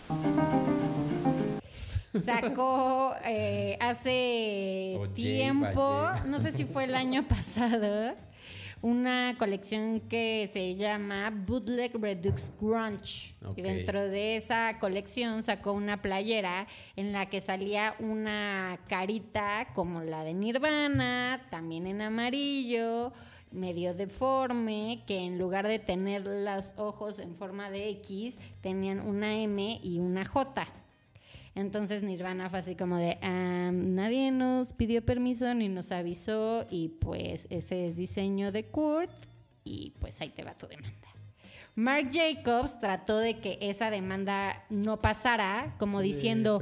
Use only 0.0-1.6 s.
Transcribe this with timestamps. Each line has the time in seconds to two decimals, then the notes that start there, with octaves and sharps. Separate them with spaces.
0.10 D#3
0.24 G3 D4
0.37 D#3 D#4
0.52 G3 C4
0.67 C3 D4
0.82 D#3
0.97 D3
1.11 F3
1.24 D#3 C4
1.40 G#3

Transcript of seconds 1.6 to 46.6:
Sacó eh, hace tiempo, no sé si fue el año pasado, una colección que se llama Bootleg Redux Grunge. Y dentro de esa colección sacó una playera en la que salía una carita como la de Nirvana, también en amarillo, medio deforme, que en lugar de tener los ojos en forma de X, tenían una M y una J. Entonces Nirvana fue así como de, "Ah, nadie nos pidió permiso ni nos avisó y pues ese es diseño de Kurt y pues ahí te va tu demanda. Mark Jacobs trató de que esa demanda no pasara, como Sí, diciendo,